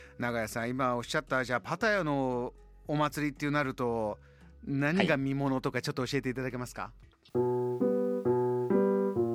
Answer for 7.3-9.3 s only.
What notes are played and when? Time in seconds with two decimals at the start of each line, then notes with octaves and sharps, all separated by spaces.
7.35 B2
7.80 G3 B3
8.25 B2
8.70 G3 B3
9.16 A#2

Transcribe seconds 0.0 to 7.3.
長谷さん今おっしゃったじゃあパタヤのお祭りっていうなると何が見ものとかちょっと教えていただけますか、